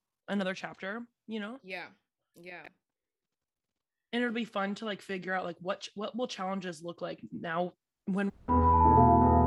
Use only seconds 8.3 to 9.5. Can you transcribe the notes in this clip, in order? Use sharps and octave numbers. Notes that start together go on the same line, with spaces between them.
E2 B5
A5
B2 A3 E4
F5
E2 F5